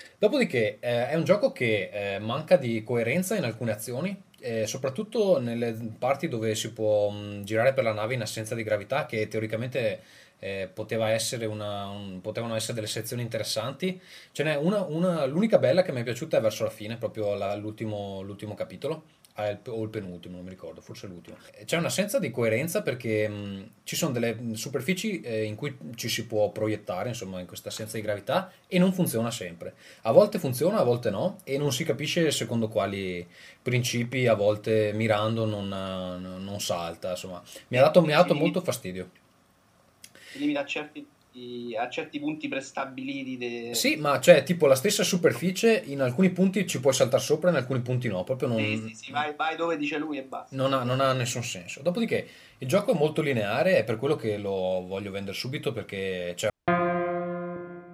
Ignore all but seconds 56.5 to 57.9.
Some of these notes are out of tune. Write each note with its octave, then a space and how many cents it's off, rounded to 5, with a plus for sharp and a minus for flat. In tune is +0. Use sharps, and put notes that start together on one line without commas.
F3 +10 F4 -25